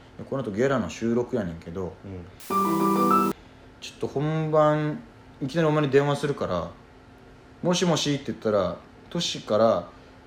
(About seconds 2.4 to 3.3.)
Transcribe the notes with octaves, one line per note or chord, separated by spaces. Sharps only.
G3 D6
E3 B5
G3 D6
B3 D6
E3 E6